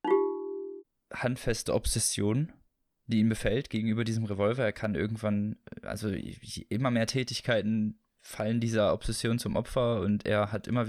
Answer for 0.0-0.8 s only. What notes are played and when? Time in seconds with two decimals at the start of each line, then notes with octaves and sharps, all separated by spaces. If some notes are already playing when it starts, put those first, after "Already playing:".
0.04 D#4
0.08 F4
0.11 G4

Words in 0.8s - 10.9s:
handfeste Obsession, die ihn befällt gegenüber diesem Revolver. Er kann irgendwann, also immer mehr Tätigkeiten fallen dieser Obsession zum Opfer und er hat immer